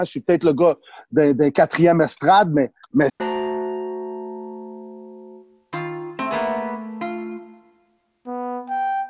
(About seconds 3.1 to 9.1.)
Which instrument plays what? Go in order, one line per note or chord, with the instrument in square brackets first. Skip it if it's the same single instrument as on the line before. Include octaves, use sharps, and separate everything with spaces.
[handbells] A3 F#4 C5 A5 A#5
[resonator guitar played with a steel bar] D#3 F4
[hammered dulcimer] A3 [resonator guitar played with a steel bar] C4
[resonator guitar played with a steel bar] A#3 B3 G#4
F4
[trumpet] B3
G5